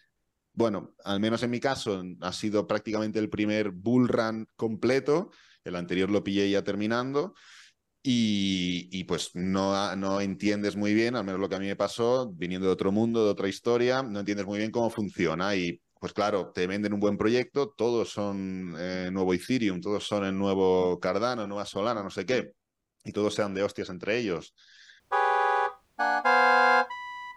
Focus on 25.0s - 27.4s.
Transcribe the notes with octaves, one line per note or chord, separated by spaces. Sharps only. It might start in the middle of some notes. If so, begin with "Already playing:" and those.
G4 G#4 B4 C#5
A#3 D4 F#5 G#5
B3 C5 F5 G#5
B5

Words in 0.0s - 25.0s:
bueno, al menos en mi caso, ha sido prácticamente el primer bull run completo. El anterior lo pillé ya terminando. Y, pues no, no entiendes muy bien, al menos lo que a mí me pasó, viniendo de otro mundo, de otra historia, no entiendes muy bien cómo funciona. Y pues claro, te venden un buen proyecto, todos son eh, nuevo Ethereum, todos son el nuevo Cardano, nueva Solana, no sé qué, y todos sean de hostias entre ellos.